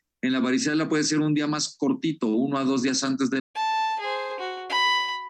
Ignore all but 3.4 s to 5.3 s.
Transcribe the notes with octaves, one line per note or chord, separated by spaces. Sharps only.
A5
G#4 C5
F#4
B5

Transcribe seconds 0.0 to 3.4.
En la varicela puede ser un día más cortito, uno a dos días antes de